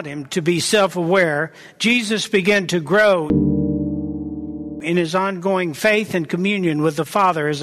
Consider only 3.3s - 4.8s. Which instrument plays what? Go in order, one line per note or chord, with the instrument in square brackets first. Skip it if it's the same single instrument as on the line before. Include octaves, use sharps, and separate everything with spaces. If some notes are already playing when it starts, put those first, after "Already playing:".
Already playing: [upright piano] D#2 D3 G3 A#3